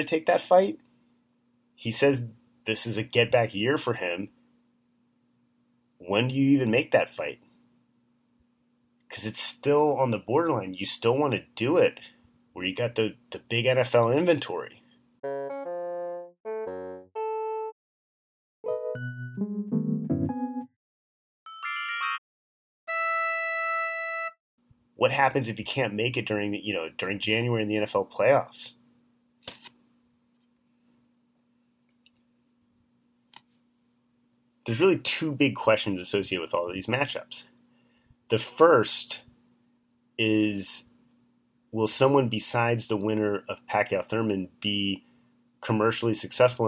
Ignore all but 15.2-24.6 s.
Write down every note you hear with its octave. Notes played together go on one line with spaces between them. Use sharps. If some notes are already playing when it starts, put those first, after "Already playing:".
C#3
C#4
F3
A3
F#2
A4
A4 B4 D#5
B2 F#6
G3 G#3
D#3 G3 A3 B3
F#2 A2 D3 B3 C#4 E4
B3 C4 G#5
E6
D6 E6 F6 A6 C7 D7
F6 D7 F7 F#7
F6 A#6 D7 F#7
C#6 D#6 E6 G6 A#6 D#7
E5 E6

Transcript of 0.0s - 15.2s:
to take that fight? He says this is a get back year for him. When do you even make that fight? Because it's still on the borderline. You still want to do it where you got the, the big NFL inventory.